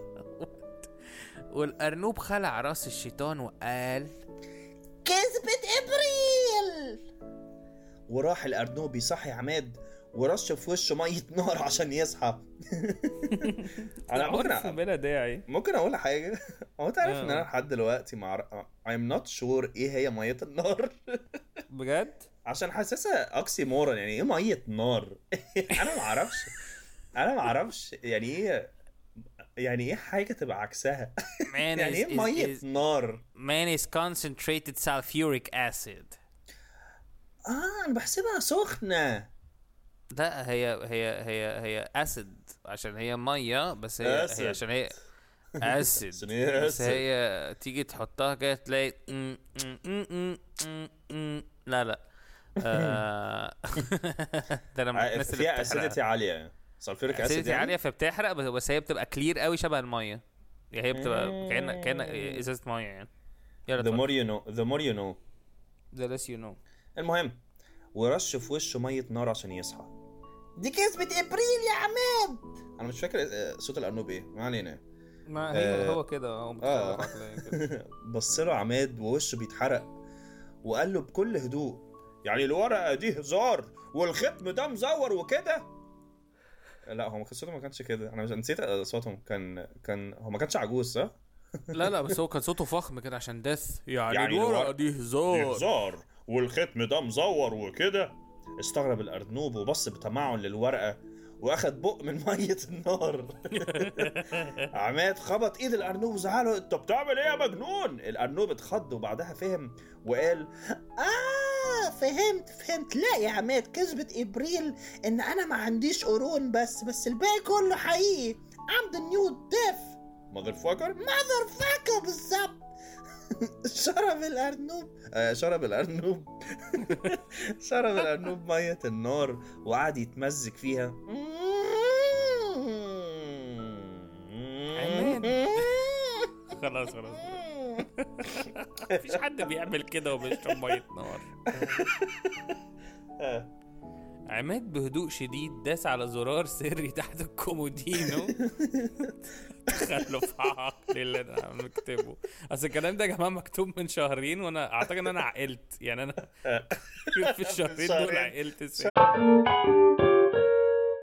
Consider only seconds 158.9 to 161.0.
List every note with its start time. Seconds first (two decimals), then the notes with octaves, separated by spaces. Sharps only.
158.97 C5 A5 C#6 E6 G6
159.14 A#3 A4 A#4 D5
159.46 G#4 F#5 B5
159.64 D4 G4
159.99 F4 G4 C#5 D6
160.33 A#4 C#5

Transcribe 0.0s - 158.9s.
والأرنوب خلع رأس الشيطان وقال كذبة إبريل! وراح الأرنوب يصحي عماد ورش في وشه مية نار عشان يصحى. أنا ممكن عرف أ- بلا داعي. ممكن أقول حاجة؟ هو أنت عارف إن آه. أنا لحد دلوقتي مع I'm not sure إيه هي مية النار. بجد؟ عشان حاسسها أكسيمورون يعني إيه مية نار؟ أنا ما أعرفش أنا ما أعرفش يعني إيه؟ يعني إيه حاجة تبقى عكسها؟ Man يعني مية is, نار؟ man is concentrated sulfuric acid. آه أنا بحسبها سخنة. لا هي هي هي هي acid عشان هي مية بس هي, Acid. هي عشان هي acid عشان هي بس. هي تيجي تحطها كده تلاقي لا لا. آه، ده أنا الناس. acidity عالية. sulfuric acid يعني عالية فبتحرق بس- هي بتبقى clear قوي شبه المية. يعني هي بتبقى كأن كأن إزازة مية يعني. يلا the more you know the more you know. The less you know. المهم ورش في وشه مية نار عشان يصحى. دي كذبة إبريل يا عماد! أنا مش فاكر آه، صوت الأرنوب إيه. ما علينا. ما هي آه. هو كده هو آه. بص له عماد ووشه بيتحرق. وقال له بكل هدوء يعني الورقة دي هزار والختم ده مزور وكده؟ لا هو قصته ما كانش كده. أنا مش نسيت صوتهم كان كان هو ما كانش عجوز صح؟ لا لا بس هو كان صوته فخم كده عشان ديث يعني, يعني الورقة الورق- دي هزار. هزار والختم ده مزور وكده. استغرب الأرنوب وبص بتمعن للورقة. واخد بق من مية النار. عماد خبط ايد الأرنوب وزعله انت بتعمل إيه يا مجنون؟ الأرنوب اتخض وبعدها فهم وقال آه فهمت فهمت. لا يا عماد كذبة إبريل إن أنا ما عنديش قرون بس بس الباقي كله حقيقي. I'm the new deaf ماذر فاكر motherfucker بالظبط. شرب الأرنوب. آه شرب الأرنوب. شرب الأرنوب مية النار وقعد يتمزج فيها. خلاص خلاص. مفيش حد بيعمل كده وبيشرب مية نار. عماد بهدوء شديد داس على زرار سري تحت الكومودينو. تخلف عقلي اللي أنا مكتبه. أصل الكلام ده يا جماعة مكتوب من شهرين وأنا أعتقد إن أنا عقلت. يعني أنا في الشهرين دول عقلت السن ده.